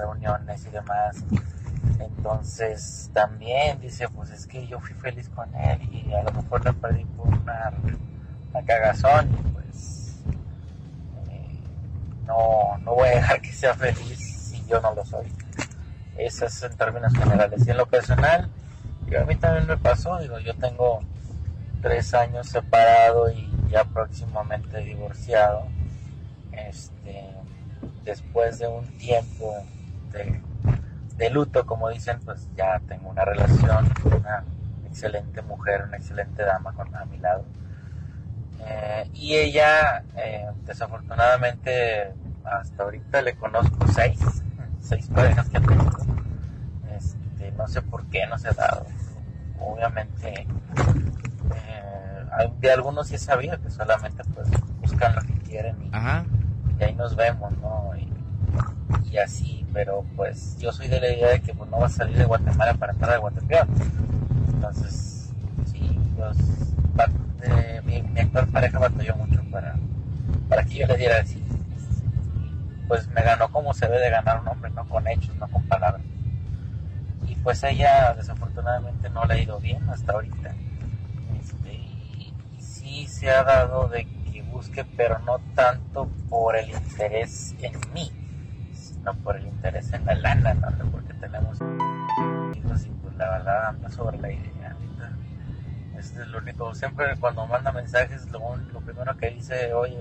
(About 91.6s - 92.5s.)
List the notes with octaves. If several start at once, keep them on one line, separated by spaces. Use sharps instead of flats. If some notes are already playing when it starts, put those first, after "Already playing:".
Already playing: C3 E3
B5
A5
C3 E3 B5